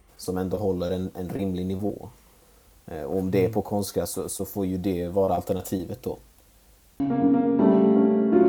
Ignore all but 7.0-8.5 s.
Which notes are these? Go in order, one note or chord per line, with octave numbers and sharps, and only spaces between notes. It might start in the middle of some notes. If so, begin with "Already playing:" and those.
Already playing: C#3
A#3
C#3
A#3
G3 A3
C#4
F#3 F4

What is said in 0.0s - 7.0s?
som ändå håller en, en rimlig nivå. Eh, och om det är mm. på konstgräs så, så, får ju det vara alternativet då.